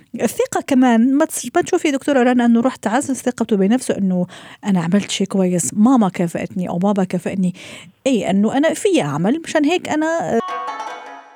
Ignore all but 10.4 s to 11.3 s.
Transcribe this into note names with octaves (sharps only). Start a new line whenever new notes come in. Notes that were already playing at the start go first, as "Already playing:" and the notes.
Already playing: F#4
F3 B3
C#3 A4
A4
F3 B3 B4
C#3